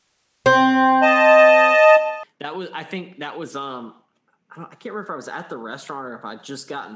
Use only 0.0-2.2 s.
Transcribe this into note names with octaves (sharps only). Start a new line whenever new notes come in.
C4
D#5 A5